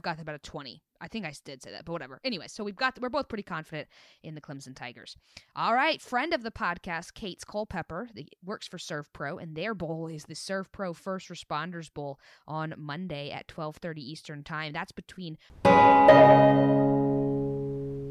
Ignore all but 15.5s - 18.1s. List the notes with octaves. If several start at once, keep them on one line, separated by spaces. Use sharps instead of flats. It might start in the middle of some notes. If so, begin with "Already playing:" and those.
G#3 C#4 B4
C#3 D#5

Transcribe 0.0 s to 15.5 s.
got them at a 20. I think I did say that, but whatever. Anyway, so we've got we're both pretty confident in the Clemson Tigers. All right, friend of the podcast, Kate's Culpepper, the, works for SERVPRO, and their bowl is the SERVPRO First Responders Bowl on Monday at 12:30 Eastern Time. That's between